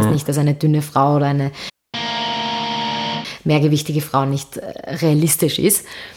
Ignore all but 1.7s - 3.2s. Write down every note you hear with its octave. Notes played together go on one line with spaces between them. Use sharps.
D2 A#3